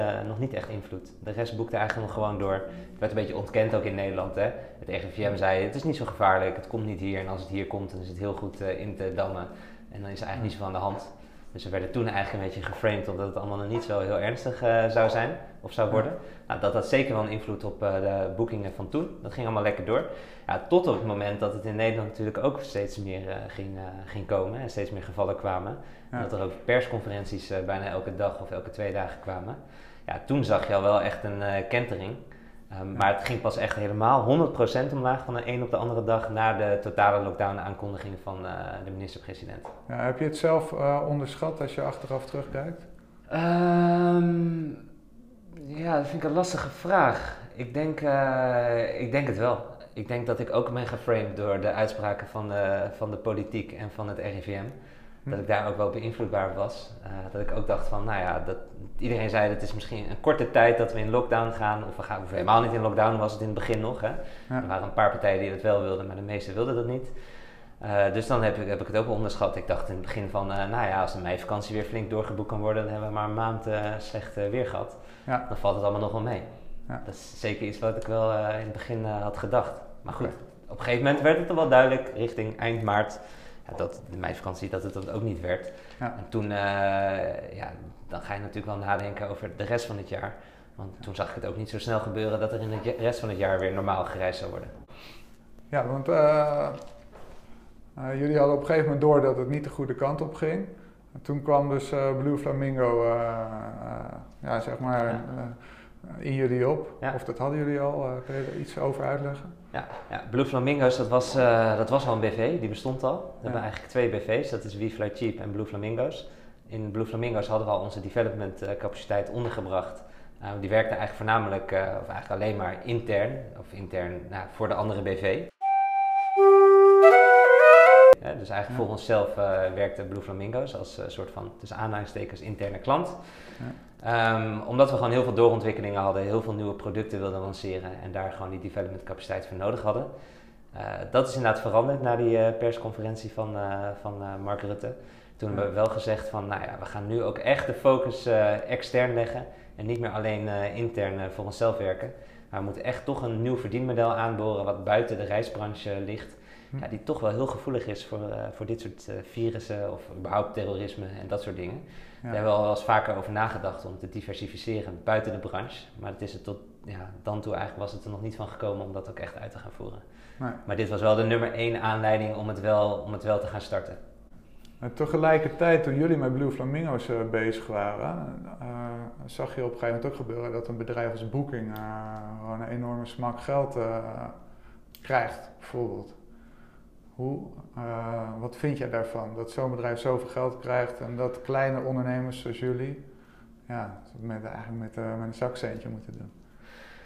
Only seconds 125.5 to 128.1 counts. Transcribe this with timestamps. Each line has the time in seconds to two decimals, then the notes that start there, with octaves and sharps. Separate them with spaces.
125.61 G5
126.37 G4
127.02 E5
127.11 B4 F#5
127.45 C5
127.59 D#5
127.73 E5
127.86 C5 F#5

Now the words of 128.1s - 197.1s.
Hè. Dus eigenlijk ja. voor onszelf werkte Blue Flamingo's als soort van, tussen aanhalingstekens, interne klant. Um, omdat we gewoon heel veel doorontwikkelingen hadden, heel veel nieuwe producten wilden lanceren en daar gewoon die development capaciteit voor nodig hadden. Uh, dat is inderdaad veranderd na die uh, persconferentie van, uh, van Mark Rutte. Toen hebben we wel gezegd van, nou ja, we gaan nu ook echt de focus extern leggen en niet meer alleen intern voor onszelf werken. Maar we moeten echt toch een nieuw verdienmodel aanboren wat buiten de reisbranche ligt. hm. ja, die toch wel heel gevoelig is voor, voor dit soort virussen of überhaupt terrorisme en dat soort dingen. Daar hebben we al wel eens vaker over nagedacht om te diversificeren buiten de branche. Maar het is tot ja, dan toe eigenlijk was het er nog niet van gekomen om dat ook echt uit te gaan voeren. Nee. Maar dit was wel de nummer één aanleiding om het wel, om het wel te gaan starten. En tegelijkertijd, toen jullie met Blue Flamingo's uh, bezig waren, uh, zag je op een gegeven moment ook gebeuren dat een bedrijf als Booking uh, gewoon een enorme smak geld krijgt, bijvoorbeeld. Hoe, wat vind jij daarvan? Dat zo'n bedrijf zoveel geld krijgt en dat kleine ondernemers zoals jullie ja, met, eigenlijk met, met een zakcentje moeten doen?